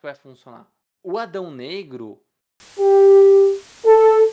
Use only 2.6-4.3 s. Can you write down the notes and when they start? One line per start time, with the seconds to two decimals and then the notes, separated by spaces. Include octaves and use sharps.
2.79 G4
3.85 A4